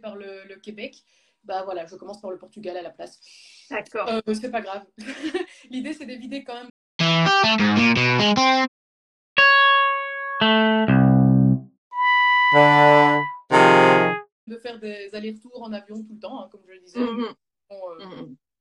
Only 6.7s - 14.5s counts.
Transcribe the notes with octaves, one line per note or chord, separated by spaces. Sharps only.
E3
G4
A3
G#2
A#2
B2
G#3
C4
C#5
A3
C2
B5
D3
C3 D#3 F3 G#4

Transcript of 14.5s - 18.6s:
de faire des allers-retours en avion tout le temps, hein, comme je le disais. Mhm. Bon, euh, Mhm.